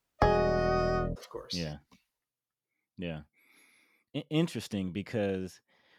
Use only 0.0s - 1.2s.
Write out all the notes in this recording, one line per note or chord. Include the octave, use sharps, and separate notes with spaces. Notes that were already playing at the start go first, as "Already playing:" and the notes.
E1 G3 F#4 G#4 D#5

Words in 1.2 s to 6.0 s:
of course. Yeah, yeah. I- interesting because